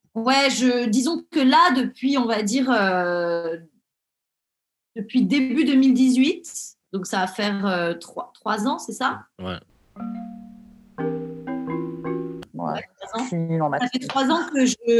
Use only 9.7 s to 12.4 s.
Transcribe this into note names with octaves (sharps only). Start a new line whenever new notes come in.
G3 A#3
F5
E3 C4 D4 G4 A#4
C4 E4 C#5
E3 C#4 E4 F4
E3 C#4 F4 F#4